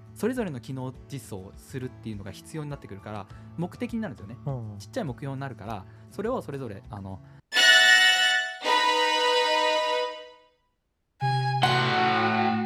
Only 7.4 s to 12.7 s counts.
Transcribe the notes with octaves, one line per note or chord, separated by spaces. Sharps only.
E5 F#5 F#6 A6 A#6
D#4 B4 B5
C3 G#5
A2 F#4 F#5 C6
G5